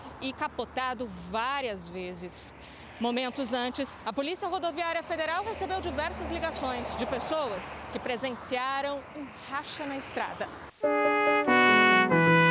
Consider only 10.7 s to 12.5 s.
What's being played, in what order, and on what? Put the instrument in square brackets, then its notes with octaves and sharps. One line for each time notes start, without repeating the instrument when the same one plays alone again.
[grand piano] D4 [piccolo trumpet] G#4
[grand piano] D4
D4
[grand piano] B3 [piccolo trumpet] F#4
[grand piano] G#3
F#3
[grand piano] E3 [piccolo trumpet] B4
[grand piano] E3